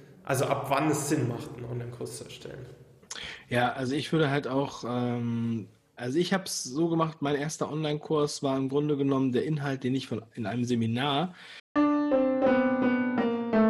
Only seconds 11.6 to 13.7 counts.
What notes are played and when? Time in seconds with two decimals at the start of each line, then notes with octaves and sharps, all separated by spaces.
11.76 D4
12.11 C4
12.42 C4
12.46 B3
12.82 B3
13.18 A#3
13.53 A3